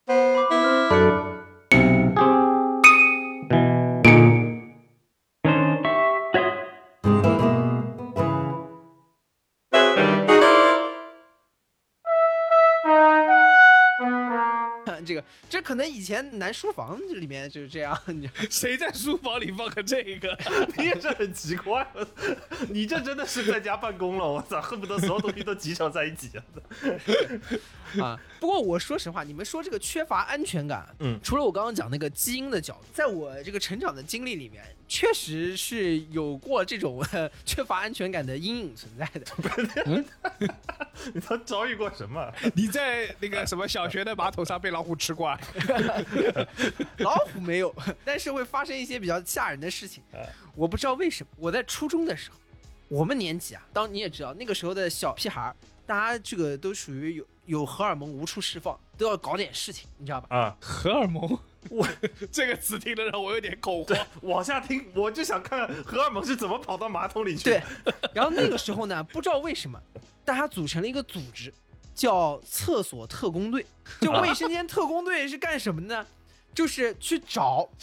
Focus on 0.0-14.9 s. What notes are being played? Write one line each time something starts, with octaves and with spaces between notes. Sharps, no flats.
B3 C5
B5 D6
B3 E4
C4 F6
F#2 D4 A4 D5 B5 F#6 C#7
B1 C3 C#7
C4 G4 G#4
D#6 C#7 D#7
B2 E3
A#2 D3 D#4 G#4 C#7 D7
D#3 C#4 D4 C5
G4 E5 C#6
F#4 C#5 E5 C6 D#6
G#2 C3 G#3 D4
E3 A#3 B4 E5
B2 G#3 A#3 E5
B3
C#3 E3 B4 E5
C4 F#4 G#4 B4 C#5 E5
G2 C3 D#3 E3 G3
D#4 F#4 G#4
E4 F4 A#4 C5 D5
E5
E5
D#4
F#5
B3
A#3